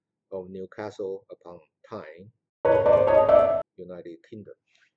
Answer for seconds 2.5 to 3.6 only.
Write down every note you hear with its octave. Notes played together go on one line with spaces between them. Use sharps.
B4 C#5
C5 D5
C#5 D#5
D5 E5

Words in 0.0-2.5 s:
of Newcastle upon Tyne,